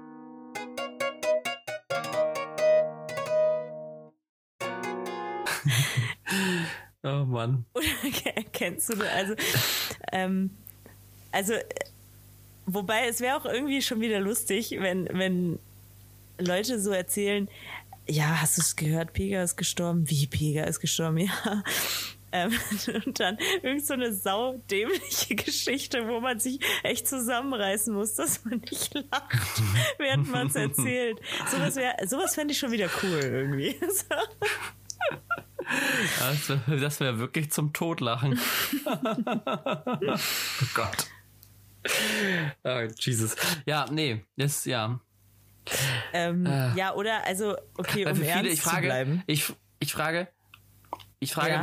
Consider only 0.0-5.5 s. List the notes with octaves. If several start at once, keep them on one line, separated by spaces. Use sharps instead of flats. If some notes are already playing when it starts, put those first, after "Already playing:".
Already playing: D#3 B3
G#4 B4
C#5 F5
C#5 F5
B4 D#5
C#5 F5
D#5 F#5
D#3 A#3 C#5 F5
C#5
B4 D#5
A#4 C#5
B4 D#5
B4
C#5
B4 D#5
A#2 F#3 B3 C#5 F5
G#4 B4
F4 G#4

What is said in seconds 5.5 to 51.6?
Oh Mann. oder kennst du, das? also, ähm, also, wobei es wäre auch irgendwie schon wieder lustig, wenn, wenn Leute so erzählen, ja, hast du es gehört? Pega ist gestorben. Wie Pega ist gestorben? Ja. Ähm, und dann irgend so eine saudämliche Geschichte, wo man sich echt zusammenreißen muss, dass man nicht lacht, während man es erzählt. Sowas, wär, sowas fände ich schon wieder cool irgendwie. So. Das wäre wär wirklich zum Totlachen. oh Gott. Oh, Jesus. Ja, nee, das, ja. Ähm, Äh. Ja, oder, also, okay, Weil um ernst viele, ich zu frage, bleiben. ich, ich frage, ich frage, Ja.